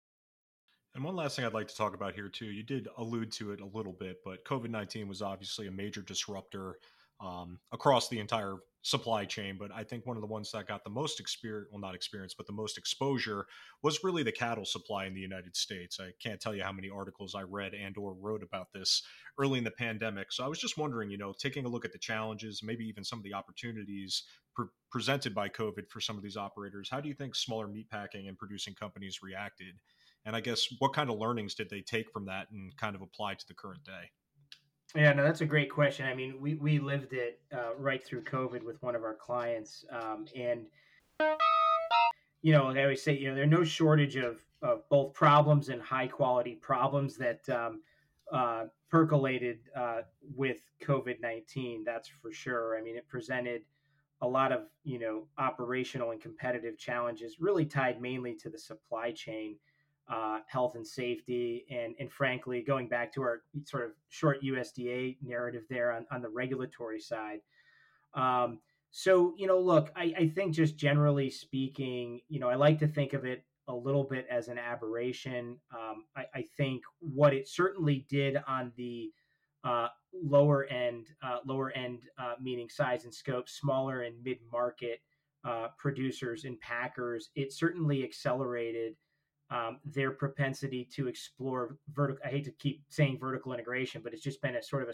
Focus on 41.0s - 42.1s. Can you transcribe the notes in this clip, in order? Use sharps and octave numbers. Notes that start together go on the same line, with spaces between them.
D#4
E5 D#6 C#7
F5 A#5 D#6 E6